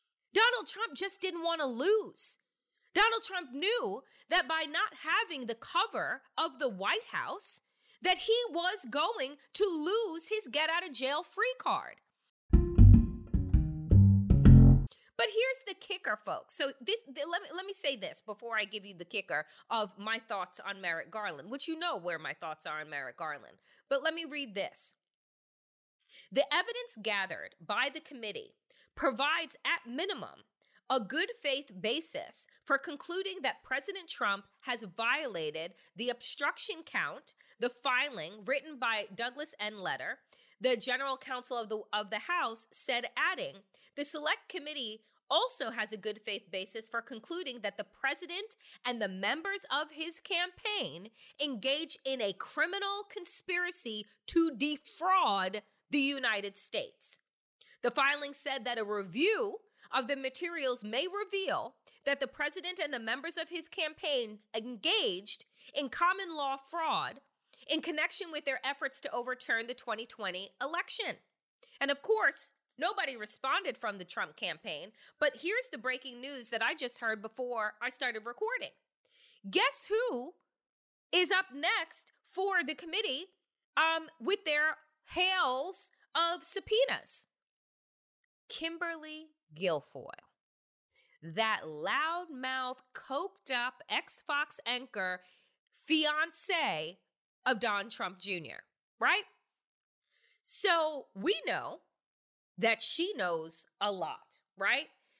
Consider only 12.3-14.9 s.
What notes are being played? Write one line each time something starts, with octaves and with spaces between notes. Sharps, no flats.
F4
G1
F4
F#2
D#3
G2
C#3
F1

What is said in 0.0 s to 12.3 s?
Donald Trump just didn't want to lose. Donald Trump knew that by not having the cover of the White House, that he was going to lose his get out of jail free card.